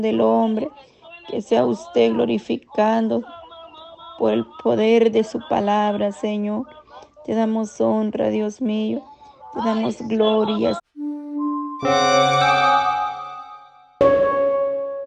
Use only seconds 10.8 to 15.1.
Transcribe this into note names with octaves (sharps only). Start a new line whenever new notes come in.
D4
C6
C#3 C4 C#5 F#5 D6
G5 G#5 D#6 E6
C#5